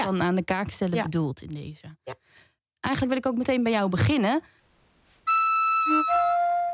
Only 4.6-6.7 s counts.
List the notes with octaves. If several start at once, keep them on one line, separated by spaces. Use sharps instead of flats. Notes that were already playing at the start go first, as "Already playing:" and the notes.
E6
D#4
F5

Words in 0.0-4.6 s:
van aan de kaak stellen Ja. bedoelt in deze. Ja. Eigenlijk wil ik ook meteen bij jou beginnen.